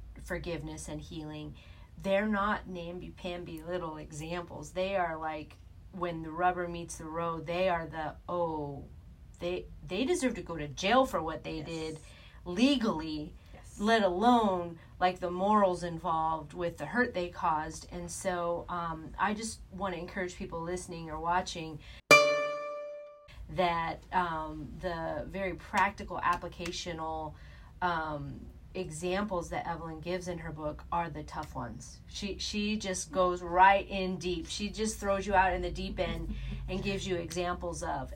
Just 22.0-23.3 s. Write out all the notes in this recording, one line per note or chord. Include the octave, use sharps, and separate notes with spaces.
D5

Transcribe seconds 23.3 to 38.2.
that um, the very practical, applicational um, examples that Evelyn gives in her book are the tough ones. She she just goes right in deep. She just throws you out in the deep end and gives you examples of.